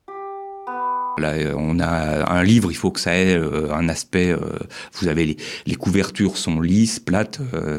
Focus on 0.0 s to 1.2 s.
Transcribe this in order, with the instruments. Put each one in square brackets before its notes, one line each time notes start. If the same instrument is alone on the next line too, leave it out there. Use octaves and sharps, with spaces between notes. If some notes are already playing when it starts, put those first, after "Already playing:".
[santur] G4
B3